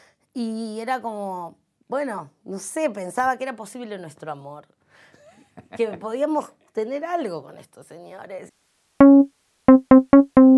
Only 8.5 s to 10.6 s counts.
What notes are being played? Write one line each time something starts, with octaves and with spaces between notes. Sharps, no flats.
C#4
C4
C4
C#4
C4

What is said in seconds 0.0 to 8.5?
Y era como, bueno, no sé, pensaba que era posible nuestro amor, que podíamos tener algo con estos señores.